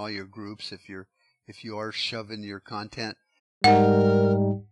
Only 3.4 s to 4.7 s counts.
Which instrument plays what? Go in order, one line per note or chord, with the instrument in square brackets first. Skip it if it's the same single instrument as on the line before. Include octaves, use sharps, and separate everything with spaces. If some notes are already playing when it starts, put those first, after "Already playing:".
[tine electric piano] G#2 D#4 [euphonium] G3 [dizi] A#4 [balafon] F#5